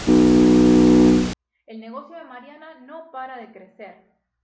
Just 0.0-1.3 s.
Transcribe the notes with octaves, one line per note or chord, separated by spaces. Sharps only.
B1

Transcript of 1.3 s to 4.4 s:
El negocio de Mariana no para de crecer,